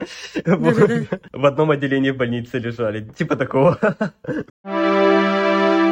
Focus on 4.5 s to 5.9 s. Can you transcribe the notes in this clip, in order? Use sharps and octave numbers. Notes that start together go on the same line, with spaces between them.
G3 E4 D5